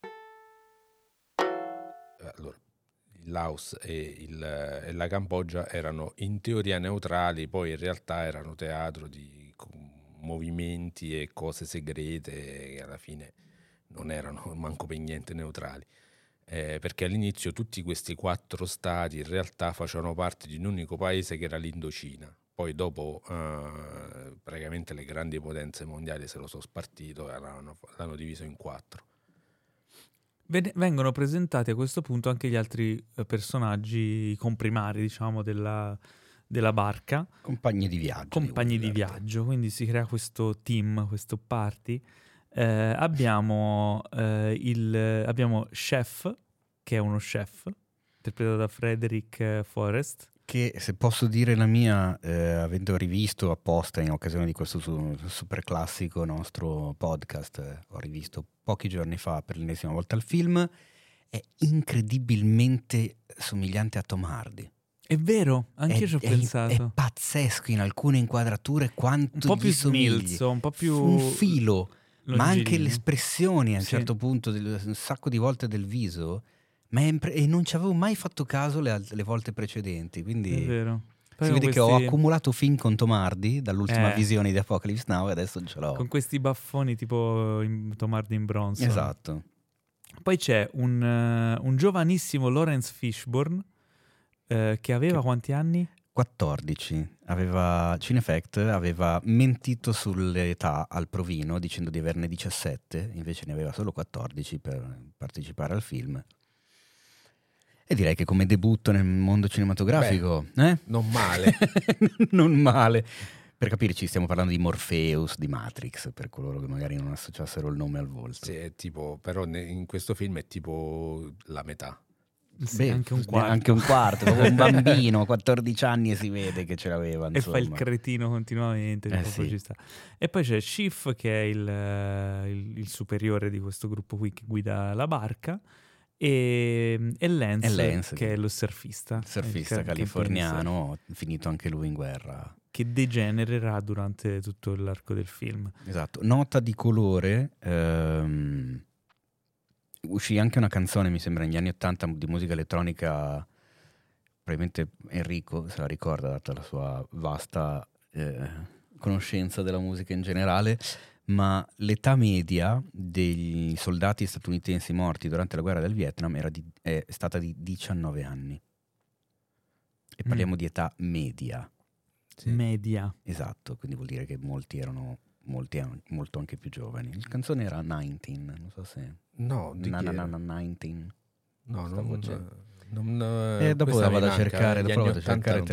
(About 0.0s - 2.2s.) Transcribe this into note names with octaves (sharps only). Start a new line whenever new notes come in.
A4
E3 F#3 F#4 A4 F5